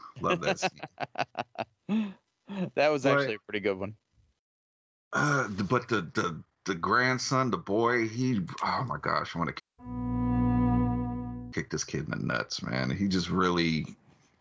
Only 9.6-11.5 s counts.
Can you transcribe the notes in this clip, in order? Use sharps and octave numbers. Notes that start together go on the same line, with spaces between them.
A#1 B3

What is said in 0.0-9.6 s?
love that scene. that was Right. actually a pretty good one. Uh, but the the the grandson, the boy, he oh my gosh, I want to